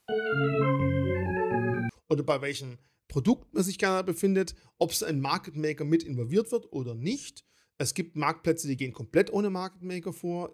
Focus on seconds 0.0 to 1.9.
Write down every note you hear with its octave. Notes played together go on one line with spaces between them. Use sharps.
A3 F#5 F#6
F5 F6
C#3
E5 E6
C#3
C5 C6
F#2 C5 C6
F#3
A5
F#3 G#5
A4 A5
A#2 G#4 G#5
A#2 G5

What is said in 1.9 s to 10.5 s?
oder bei welchem Produkt man sich gerade befindet, ob es ein Market Maker mit involviert wird oder nicht. Es gibt Marktplätze, die gehen komplett ohne Market Maker vor.